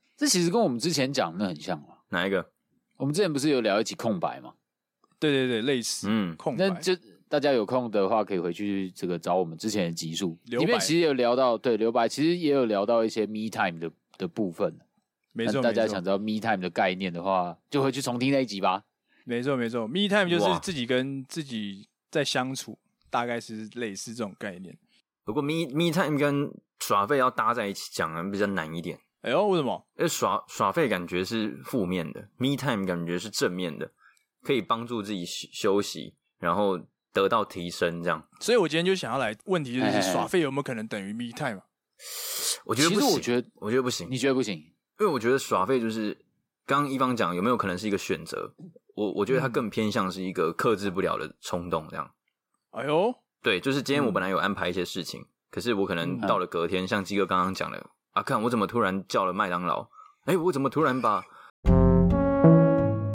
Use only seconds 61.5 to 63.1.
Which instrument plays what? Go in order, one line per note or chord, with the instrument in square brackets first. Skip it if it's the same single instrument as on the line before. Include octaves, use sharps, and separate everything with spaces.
[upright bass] F#1 F3 [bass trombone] C3
[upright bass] A#3 [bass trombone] C#4
[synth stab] E3
[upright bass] G#2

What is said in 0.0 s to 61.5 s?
这其实跟我们之前讲的很像嘛。哪一个？我们之前不是有聊一起空白吗？对对对，类似。嗯，空白。那就 大家有空的话，可以回去这个找我们之前的集数，里面其实有聊到，对，留白，其实也有聊到一些 me time 的的部分。没错，大家想知道 me time 的概念的话，就回去重听那一集吧。没错没错，me time 就是自己跟自己在相处。大概是类似这种概念，不过 me me time 跟耍废要搭在一起讲的比较难一点。哎呦，为什么？因为耍耍废感觉是负面的，me time 感觉是正面的，可以帮助自己休息，然后得到提升，这样。所以我今天就想要来，问题就是耍废有没有可能等于 me time？我觉得不行，我觉得我觉得不行，你觉得不行？因为我觉得耍废就是刚刚一方讲有没有可能是一个选择？我我觉得它更偏向是一个克制不了的冲动，这样。哎呦，对，就是今天我本来有安排一些事情，嗯、可是我可能到了隔天，嗯、像鸡哥刚刚讲的啊，看我怎么突然叫了麦当劳，哎，我怎么突然把